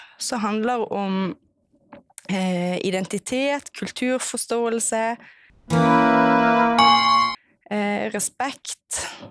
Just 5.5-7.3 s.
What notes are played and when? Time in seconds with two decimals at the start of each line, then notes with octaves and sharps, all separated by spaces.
5.70 E3 A#3 C#4 E4 B4
6.78 A#2 G#5 C6 C#6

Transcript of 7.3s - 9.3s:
eh, respekt.